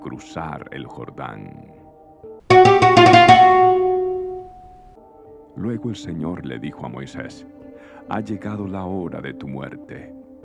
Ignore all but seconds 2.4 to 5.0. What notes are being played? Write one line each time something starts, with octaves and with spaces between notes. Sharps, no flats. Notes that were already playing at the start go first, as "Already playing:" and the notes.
F#4
G4
F#4
F4
F#4
F4
F#4